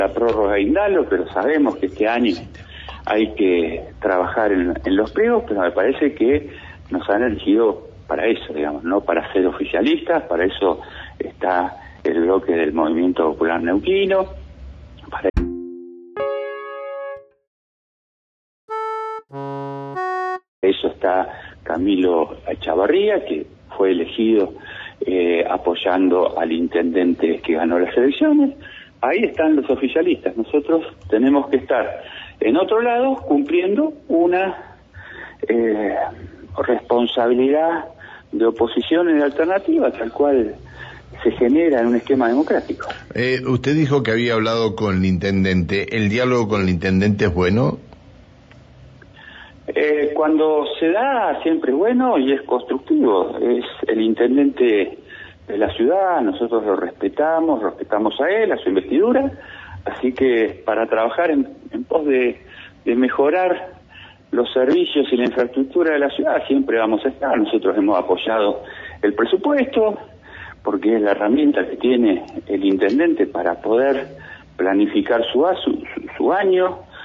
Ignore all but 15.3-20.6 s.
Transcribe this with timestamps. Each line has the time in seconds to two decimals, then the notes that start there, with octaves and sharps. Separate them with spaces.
15.37 C4 F4
16.17 G#4 C#5
18.69 A4
19.32 C#3
19.95 F#4